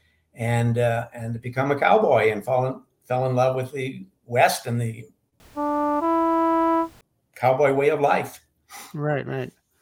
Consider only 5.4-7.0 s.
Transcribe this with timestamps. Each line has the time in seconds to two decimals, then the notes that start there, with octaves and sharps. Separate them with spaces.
5.57 D4
6.02 E4